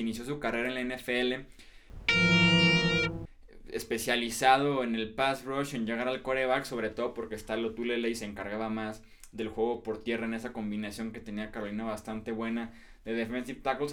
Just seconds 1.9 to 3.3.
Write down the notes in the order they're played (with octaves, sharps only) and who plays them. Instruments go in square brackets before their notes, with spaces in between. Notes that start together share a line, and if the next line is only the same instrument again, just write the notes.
[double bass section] G#1 E3 F3 [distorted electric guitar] A#4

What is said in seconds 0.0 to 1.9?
Inició su carrera en la NFL